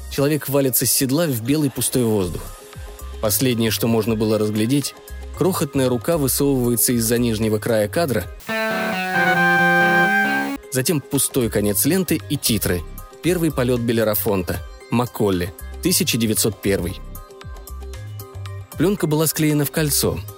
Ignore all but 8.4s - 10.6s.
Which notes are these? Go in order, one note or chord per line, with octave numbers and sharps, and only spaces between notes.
A3
F#3
F#3
F3 G5
F#5
F3 G5
F3
G#3
G#3
C#4